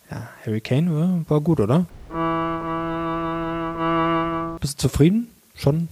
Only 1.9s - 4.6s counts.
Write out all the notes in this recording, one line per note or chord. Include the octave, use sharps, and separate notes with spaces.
E3
E3
E3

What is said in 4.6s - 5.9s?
Bist du zufrieden? Schon?